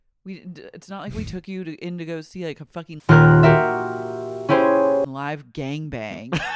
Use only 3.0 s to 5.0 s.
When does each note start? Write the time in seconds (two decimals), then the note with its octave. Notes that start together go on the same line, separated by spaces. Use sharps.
3.09 D#1 F4 G4 A#4 F#6
3.43 F#4 G4 A#4 E5
4.49 C#4 E4 G4 G#4 C5